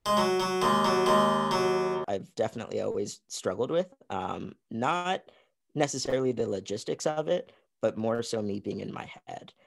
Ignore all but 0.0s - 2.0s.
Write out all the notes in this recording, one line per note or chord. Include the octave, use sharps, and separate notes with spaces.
G#3
F#3
F#3
D#2 G#3
F#3
D#2 G#3
F#3